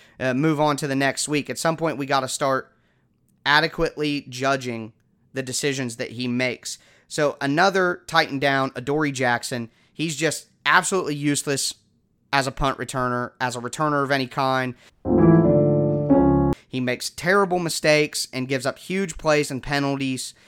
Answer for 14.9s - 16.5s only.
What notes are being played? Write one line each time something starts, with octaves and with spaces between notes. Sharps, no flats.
G#2 F3 A3 C4
E3 E4
D3 D4
C#2 C#3 F3 C#4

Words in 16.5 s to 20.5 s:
He makes terrible mistakes and gives up huge plays and penalties.